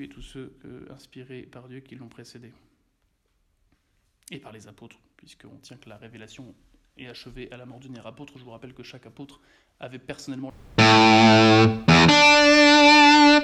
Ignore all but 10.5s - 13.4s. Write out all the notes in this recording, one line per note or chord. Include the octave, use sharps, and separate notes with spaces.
A2
E2
D4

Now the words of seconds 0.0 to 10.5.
et tous ceux inspirés par Dieu qui l'ont précédé, et par les apôtres, puisqu'on tient que la révélation est achevée à la mort du dernier apôtre. Je vous rappelle que chaque apôtre avait personnellement